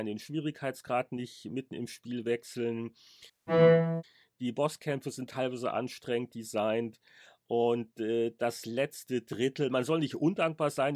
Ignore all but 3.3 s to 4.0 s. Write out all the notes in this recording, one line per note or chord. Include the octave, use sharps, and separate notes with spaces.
E3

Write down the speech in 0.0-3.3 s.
den Schwierigkeitsgrad nicht mitten im Spiel wechseln.